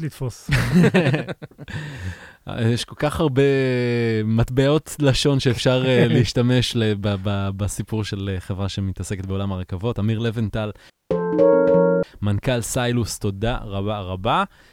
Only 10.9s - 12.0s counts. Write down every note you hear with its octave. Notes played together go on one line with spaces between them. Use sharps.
F3 A4 C5
D#4
A#4 C#5
C4
A#4 C#5
F3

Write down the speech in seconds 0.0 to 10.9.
לתפוס. יש כל כך הרבה מטבעות לשון שאפשר אה, להשתמש בסיפור של אה, חברה שמתעסקת בעולם הרכבות. אמיר לבנטל,